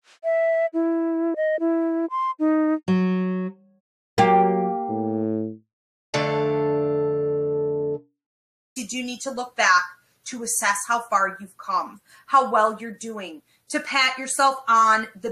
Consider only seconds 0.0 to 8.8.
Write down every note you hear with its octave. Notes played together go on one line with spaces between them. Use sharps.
E5
E4
D#5
E4
C6
D#4
F#3
F#3 A#3 G4
A2
F2 D3 A3 D4 A4 F5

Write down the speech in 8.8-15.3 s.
you do need to look back to assess how far you've come how well you're doing to pat yourself on the